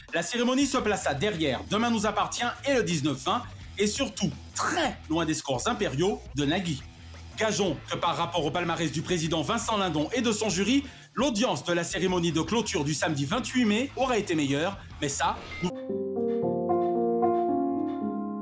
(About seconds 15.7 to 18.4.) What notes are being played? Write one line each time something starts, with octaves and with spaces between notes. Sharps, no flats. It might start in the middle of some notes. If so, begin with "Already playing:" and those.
Already playing: C4
G3
A#3
F3
F4
A#3
F4
C#4
D#4
G#3